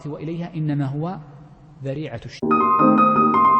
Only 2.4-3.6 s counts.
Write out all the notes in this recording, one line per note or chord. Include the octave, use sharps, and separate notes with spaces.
D#2
D#6
C6
D#3 A3 C4 D#6
D#6
D#2 D#6
C6
C6